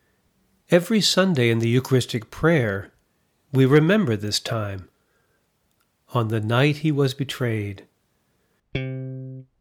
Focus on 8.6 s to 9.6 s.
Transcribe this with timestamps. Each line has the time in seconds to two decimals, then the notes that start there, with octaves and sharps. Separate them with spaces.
8.75 C3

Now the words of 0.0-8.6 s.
Every Sunday in the Eucharistic prayer, we remember this time. On the night he was betrayed,